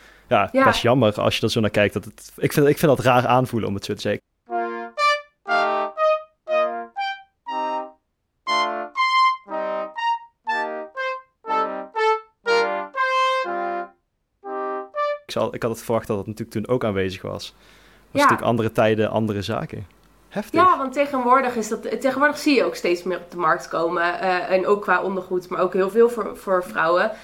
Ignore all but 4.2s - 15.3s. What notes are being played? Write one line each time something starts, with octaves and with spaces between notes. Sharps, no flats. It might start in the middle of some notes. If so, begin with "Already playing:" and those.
A#3 F4
D5
A3 D#4 G4 F5
D#5
A#3 F4 D#5
G5
C4 D#4 G4 A#5
A3 D4 F4 C6
C6
G3 C4 D#4
A#5
A#3 D#4 G4 A5
C5
G3 C4 D#4 A4
A4
G3 D4 F4 A#4
C5
G3 C4 F4
C4 D#4 G4
D5